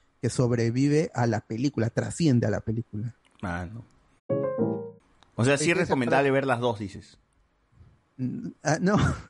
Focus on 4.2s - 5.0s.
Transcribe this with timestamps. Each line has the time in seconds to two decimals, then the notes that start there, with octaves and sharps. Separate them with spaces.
4.29 C#3 E3 G#3 C#5
4.43 C5
4.58 A2 E3 G3 A#4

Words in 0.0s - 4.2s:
que sobrevive a la película, trasciende a la película. Ah, no.